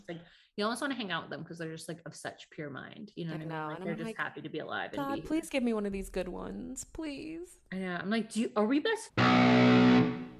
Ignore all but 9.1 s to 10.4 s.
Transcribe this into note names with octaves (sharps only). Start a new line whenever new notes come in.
B1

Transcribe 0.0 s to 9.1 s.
just like you almost want to hang out with them because they're just like of such pure mind. You know I what I mean? know, Like and they're I'm just like, happy to be alive and God, be please give me one of these good ones. Please. I know. I'm like, do you are we best